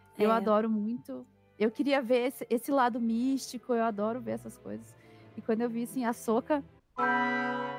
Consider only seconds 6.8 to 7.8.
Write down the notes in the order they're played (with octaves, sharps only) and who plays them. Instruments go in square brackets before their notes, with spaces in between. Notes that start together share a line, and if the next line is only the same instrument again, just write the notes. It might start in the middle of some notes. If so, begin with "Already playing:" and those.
[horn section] C#3 [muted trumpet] B3 [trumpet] B5 [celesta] E6 G6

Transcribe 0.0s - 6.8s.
É. Eu adoro muito. Eu queria ver esse, esse, lado místico, eu adoro ver essas coisas. E quando eu vi assim, a Soca